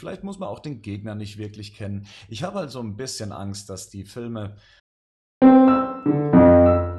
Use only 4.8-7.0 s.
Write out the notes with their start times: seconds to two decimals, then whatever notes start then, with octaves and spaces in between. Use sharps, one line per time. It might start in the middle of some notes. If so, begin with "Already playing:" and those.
5.42 C4
5.68 E6
6.06 D3
6.33 F2
6.66 E6